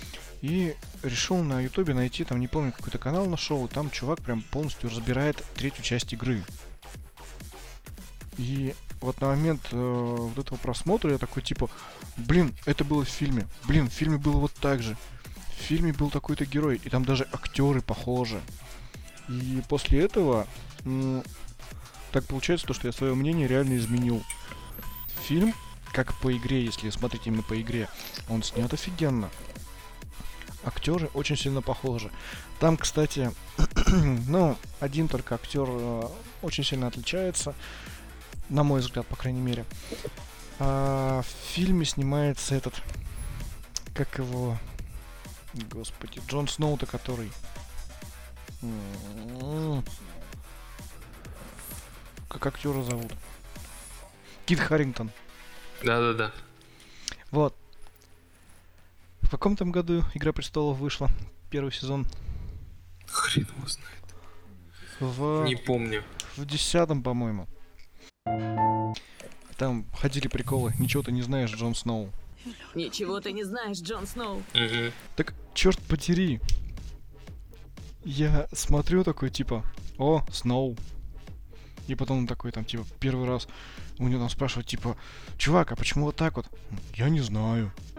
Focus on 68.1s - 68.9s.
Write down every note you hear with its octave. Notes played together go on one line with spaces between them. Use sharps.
A2 F5
A2 A5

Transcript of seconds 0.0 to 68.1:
И решил на ютубе найти, там не помню, какой-то канал нашел, и там чувак прям полностью разбирает третью часть игры. И вот на момент э, вот этого просмотра я такой типа, блин, это было в фильме. Блин, в фильме было вот так же. В фильме был такой-то герой, и там даже актеры похожи. И после этого так получается то, что я свое мнение реально изменил. Фильм, как по игре, если смотреть именно по игре, он снят офигенно. Актеры очень сильно похожи. Там, кстати, ну, один только актер э, очень сильно отличается, на мой взгляд, по крайней мере. А, в фильме снимается этот, как его, господи, Джон Сноу-то который. Как актера зовут? Кит Харрингтон. Да-да-да. Вот. В каком там году Игра престолов вышла? Первый сезон. Хрен его знает. В... Не помню. В десятом, по-моему.